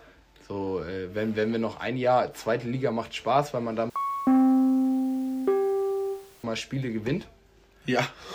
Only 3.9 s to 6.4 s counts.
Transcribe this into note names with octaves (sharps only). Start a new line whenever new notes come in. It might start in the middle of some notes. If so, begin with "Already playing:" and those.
C#6
C4
G4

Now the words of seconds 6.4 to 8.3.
mal Spiele gewinnt. Ja.